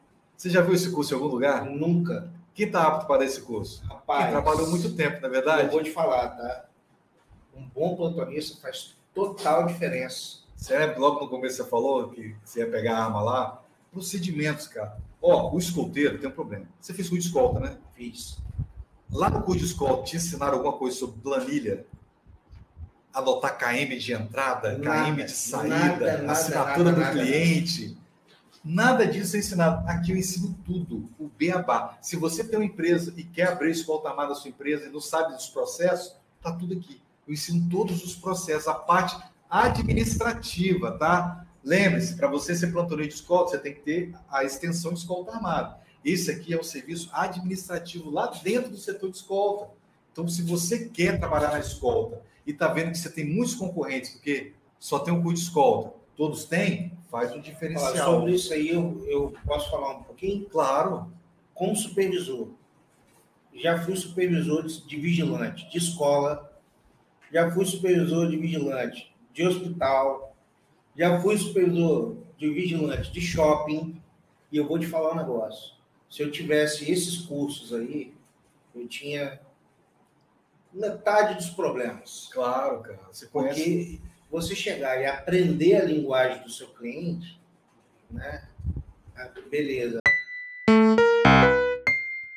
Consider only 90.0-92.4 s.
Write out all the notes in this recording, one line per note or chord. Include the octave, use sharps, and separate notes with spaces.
B6
A3
A#4
C2
B4
C7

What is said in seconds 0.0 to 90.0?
Você já viu esse curso em algum lugar? Nunca. Quem está apto para esse curso? Rapaz, Quem trabalhou muito tempo, na é verdade? Eu vou te falar, tá? Um bom plantonista faz total diferença você lembra logo no começo você falou que você ia pegar a arma lá? Procedimentos, cara. Ó, o escolteiro tem um problema. Você fez curso de escolta, né? Fiz. Lá no curso de escola, te ensinaram alguma coisa sobre planilha? Adotar KM de entrada, nada, KM de saída, nada, assinatura nada, do cliente. Nada disso é ensinado. Aqui eu ensino tudo, o beabá. Se você tem uma empresa e quer abrir escola armada da sua empresa e não sabe dos processos, tá tudo aqui. Eu ensino todos os processos, a parte administrativa, tá? Lembre-se, para você ser plantoneiro de escola, você tem que ter a extensão de escolta armada. Esse aqui é o serviço administrativo lá dentro do setor de escolta. Então, se você quer trabalhar na escolta e está vendo que você tem muitos concorrentes, porque só tem um curso de escolta, todos têm, faz um diferencial. Fala, sobre isso aí, eu, eu posso falar um pouquinho? Claro. Como supervisor, já fui supervisor de vigilante de escola, já fui supervisor de vigilante de hospital, já fui supervisor de vigilante de shopping, e eu vou te falar um negócio. Se eu tivesse esses cursos aí, eu tinha metade dos problemas. Claro, cara. Você conhece... Porque você chegar e aprender a linguagem do seu cliente, né? Ah, beleza.